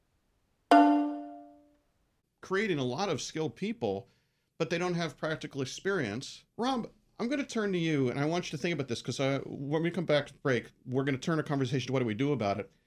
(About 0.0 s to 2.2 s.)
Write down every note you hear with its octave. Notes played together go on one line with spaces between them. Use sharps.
D4 F5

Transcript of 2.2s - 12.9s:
creating a lot of skilled people, but they don't have practical experience. Rob, I'm going to turn to you, and I want you to think about this because when we come back to break, we're going to turn a conversation to what do we do about it.